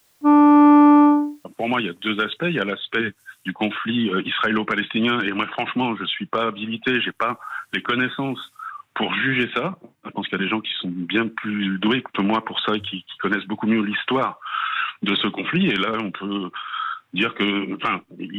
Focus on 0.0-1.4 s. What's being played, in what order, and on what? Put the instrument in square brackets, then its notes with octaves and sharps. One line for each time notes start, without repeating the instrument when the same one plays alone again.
[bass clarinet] D4